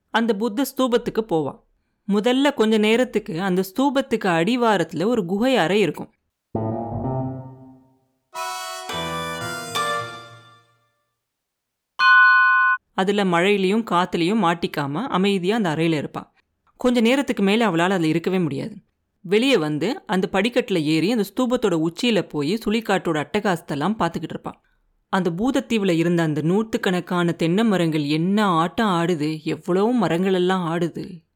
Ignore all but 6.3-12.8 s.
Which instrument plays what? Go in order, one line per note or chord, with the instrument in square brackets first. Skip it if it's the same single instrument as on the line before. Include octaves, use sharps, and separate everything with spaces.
[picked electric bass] A2
A#2
G1
C3
[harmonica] F#4 E5 [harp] B5 D#7
[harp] E2 G5 [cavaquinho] B4 [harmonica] D5
[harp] A#2 [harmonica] F5
[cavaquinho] D5 D6
[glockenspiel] C6 D6 F#6 D#7